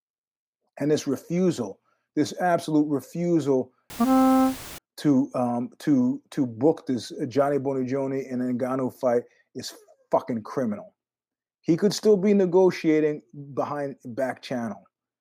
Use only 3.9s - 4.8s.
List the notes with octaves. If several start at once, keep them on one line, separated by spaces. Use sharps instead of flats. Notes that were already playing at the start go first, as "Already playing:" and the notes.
A#3
C4